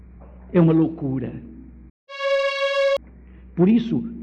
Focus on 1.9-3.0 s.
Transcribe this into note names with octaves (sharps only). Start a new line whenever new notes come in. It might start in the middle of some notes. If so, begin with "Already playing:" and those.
C#5